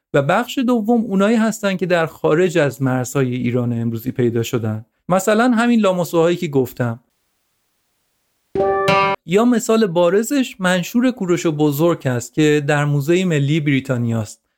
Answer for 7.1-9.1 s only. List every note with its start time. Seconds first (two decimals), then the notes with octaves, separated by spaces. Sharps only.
8.55 G4 D5
8.88 G3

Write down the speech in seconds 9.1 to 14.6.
یا مثال بارزش منشور کوروش بزرگ است که در موزه ملی بریتانیاست.